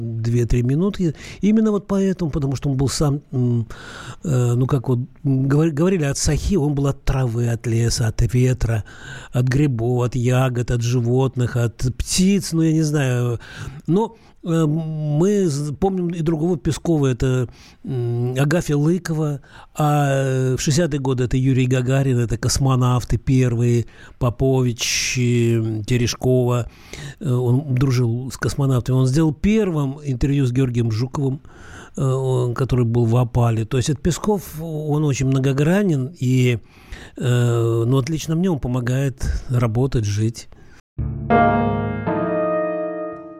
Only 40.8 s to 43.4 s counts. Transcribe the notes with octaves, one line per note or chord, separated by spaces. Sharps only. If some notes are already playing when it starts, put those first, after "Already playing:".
C#2 A2
G#2 D#3 G#3 A#3
F3 D#4 E4 A4 D#5